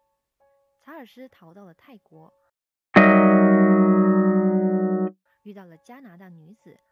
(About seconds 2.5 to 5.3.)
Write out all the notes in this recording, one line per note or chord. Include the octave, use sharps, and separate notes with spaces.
F#3 G3 D#4 A#4 D#5 E5